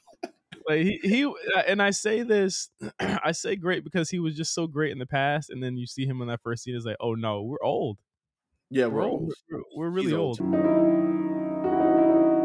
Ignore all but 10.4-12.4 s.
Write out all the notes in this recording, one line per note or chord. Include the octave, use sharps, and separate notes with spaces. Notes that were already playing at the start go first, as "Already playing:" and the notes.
Already playing: F#2 D#3 F#3 E4
D#4
E4
F#4
E4
D#4
E4
D#4